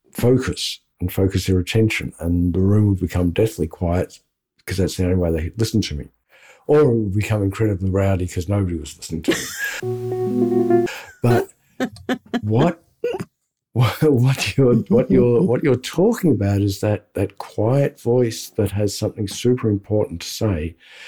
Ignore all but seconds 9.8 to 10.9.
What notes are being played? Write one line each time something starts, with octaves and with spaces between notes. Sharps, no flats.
A#2 F#4
F#4
G#3 B3
F4
F#4
F4
A#2 F4